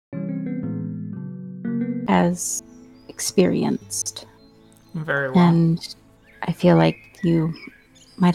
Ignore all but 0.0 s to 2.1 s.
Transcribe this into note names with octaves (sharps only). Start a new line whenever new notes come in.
C3 E3 G3 C#4
C4
B3
A2 E3 G#3
C#3 F#3
C#3 F#3 A#3
B3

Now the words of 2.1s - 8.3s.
as experienced. Very well. And I feel like you might